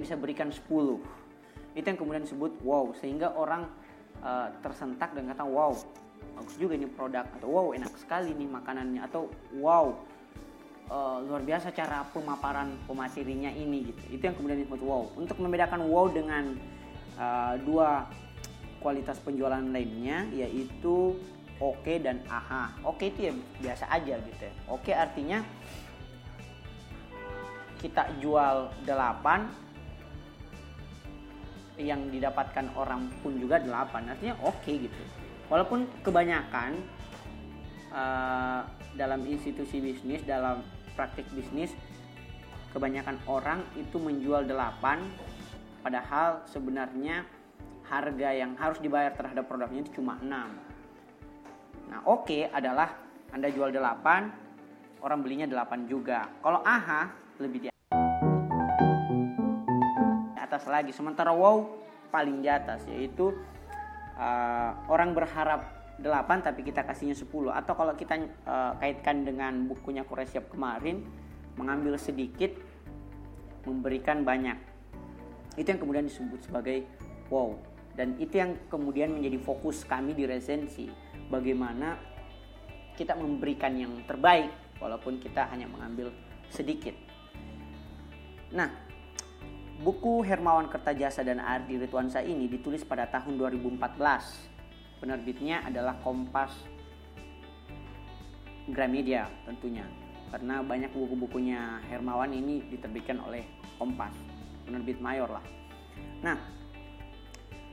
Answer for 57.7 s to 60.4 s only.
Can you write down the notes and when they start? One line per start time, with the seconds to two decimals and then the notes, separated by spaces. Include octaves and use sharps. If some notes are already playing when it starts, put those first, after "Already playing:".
57.92 E2 F#5
58.22 D#3 F#3
58.50 E2 A5
58.60 G5
58.69 F#5
58.79 D#3 F#3 G5
59.09 B2
59.38 A3 C4
59.68 B2 A5
59.82 A5
59.97 A3 C4 G5
60.11 A5